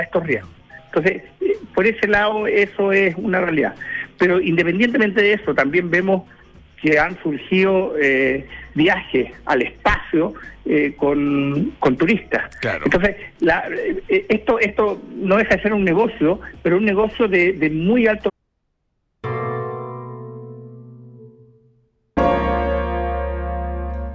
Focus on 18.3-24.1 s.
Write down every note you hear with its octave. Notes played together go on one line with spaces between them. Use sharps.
B2 A3 A#3 A4 C6 D6
C#2 F3 A#3 C#5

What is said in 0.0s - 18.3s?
a estos riesgos. Entonces, por ese lado eso es una realidad. Pero independientemente de eso, también vemos que han surgido eh, viajes al espacio eh, con, turistas. Entonces, eh, esto, esto no deja de ser un negocio, pero un negocio de, muy alto